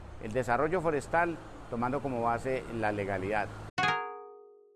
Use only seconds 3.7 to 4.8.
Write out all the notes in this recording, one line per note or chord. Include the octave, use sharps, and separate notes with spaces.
F#4
G#4
A#4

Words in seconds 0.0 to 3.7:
el desarrollo forestal tomando como base la legalidad.